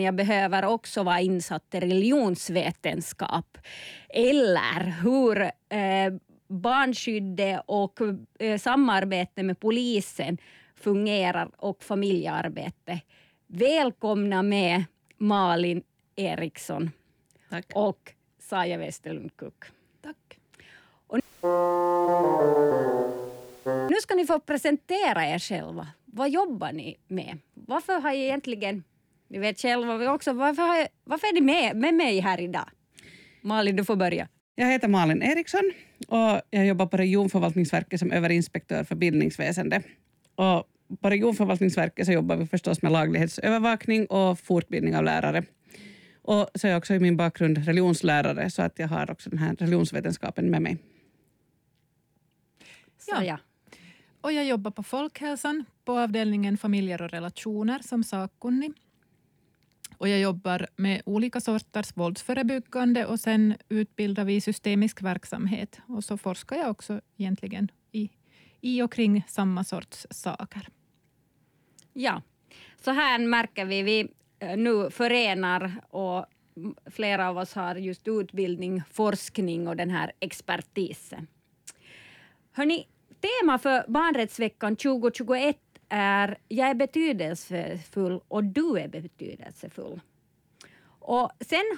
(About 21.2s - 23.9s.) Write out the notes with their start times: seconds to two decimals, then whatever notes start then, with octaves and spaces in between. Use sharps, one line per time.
21.44 F3
22.07 F3
22.23 D#3
22.39 D3
22.55 D3
22.71 C3
22.86 B2
23.66 C3